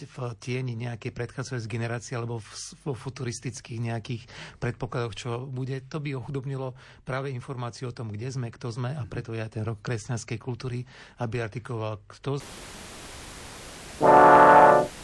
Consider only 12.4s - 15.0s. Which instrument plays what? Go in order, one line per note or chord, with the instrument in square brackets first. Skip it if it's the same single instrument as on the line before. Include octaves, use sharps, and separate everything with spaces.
[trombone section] B2 D3 F3 F#3 D4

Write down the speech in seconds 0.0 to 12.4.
v tieni nejakej predchádzajúcej generácie alebo vo futuristických nejakých predpokladoch, čo bude, to by ochudobnilo práve informáciu o tom, kde sme, kto sme a preto ja ten rok kresťanskej kultúry, aby artikoval, kto